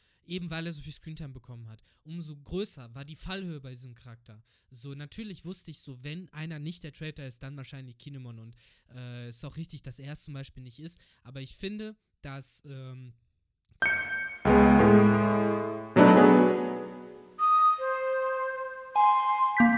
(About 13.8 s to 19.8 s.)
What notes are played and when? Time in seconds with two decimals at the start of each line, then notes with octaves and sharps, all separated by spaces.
13.82 G6 C#7
14.45 C#2 G#3 B3
14.79 A2 G#3
15.96 B2 F#3 A3 D4 D#4 B4
16.16 F#3 B3 G#4
17.39 D#6
17.79 C5
18.96 G#5 C6
19.57 A#3 G6 B6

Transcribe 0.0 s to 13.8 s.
Eben weil er so viel Screentime bekommen hat. Umso größer war die Fallhöhe bei diesem Charakter. So, natürlich wusste ich so, wenn einer nicht der Traitor ist, dann wahrscheinlich Kinemon. Und äh, ist auch richtig, dass er es zum Beispiel nicht ist. Aber ich finde, dass. Ähm,